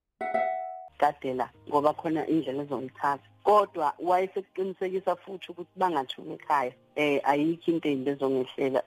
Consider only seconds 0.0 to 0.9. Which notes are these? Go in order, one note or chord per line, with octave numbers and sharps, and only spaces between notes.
E5 F#5
E5 F#5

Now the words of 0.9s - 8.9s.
ngizomgadela ngoba khona indlela ezongithatha kodwa wayesekuqinisekisa futhi ukuthi bangathuki ekhaya eh ayikho into embi ezongehlela